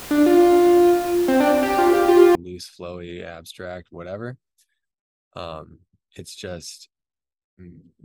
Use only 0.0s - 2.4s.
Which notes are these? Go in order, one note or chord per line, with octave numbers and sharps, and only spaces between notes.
D4
F4
C4
D4
G4
F4
G4
F4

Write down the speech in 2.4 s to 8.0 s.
loose, flowy, abstract, whatever. Um, it's just mm,